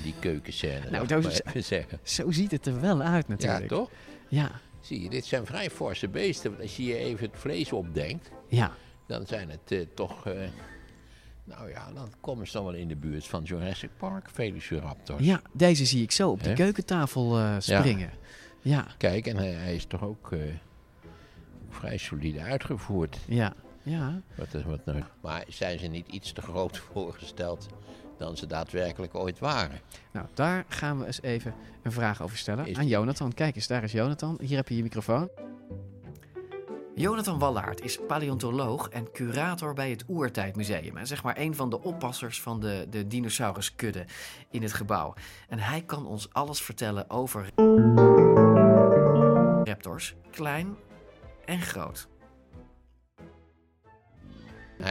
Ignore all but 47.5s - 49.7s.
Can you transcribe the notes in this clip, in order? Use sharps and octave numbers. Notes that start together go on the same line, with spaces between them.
A3 A4
A#2
D4 G4 A#4
E3 A4
A2 A4 C#5
G3 C#5 E5
G3 A#4 D5
D3 A#4 D5
A4 C#5
A#3
A#4 D5
F3 D5 F5